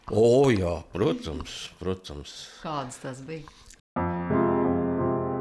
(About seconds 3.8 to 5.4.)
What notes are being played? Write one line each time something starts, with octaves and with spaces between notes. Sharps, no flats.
F2
C3 G#3 C4 F4
F2
C3 G#3 C4 F4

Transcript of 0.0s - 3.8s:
O, jā, protams, protams. Kādas tas bija?